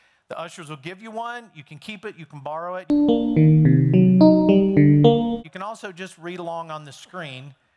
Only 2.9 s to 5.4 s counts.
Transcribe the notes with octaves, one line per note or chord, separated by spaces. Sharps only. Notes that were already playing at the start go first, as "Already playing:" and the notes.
Already playing: D4
A#3
D#3
C3
F#3
D#4
G3
D3
A#3